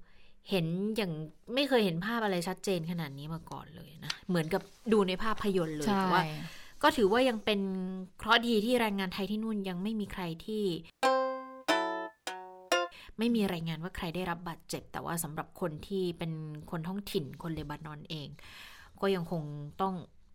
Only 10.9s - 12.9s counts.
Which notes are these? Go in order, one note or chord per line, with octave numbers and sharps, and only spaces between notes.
C4 C5
F#3 E4 A4
F#3
F4 C5 F5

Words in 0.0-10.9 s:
เห็นอย่างไม่เคยเห็นภาพอะไรชัดเจนขนาดนี้มาก่อนเลยนะ เหมือนกับดูในภาพยนตร์เลยแต่ว่าก็ถือว่ายังเป็นเคราะห์ดีที่แรงงานไทยที่นู่นยังไม่มีใครที่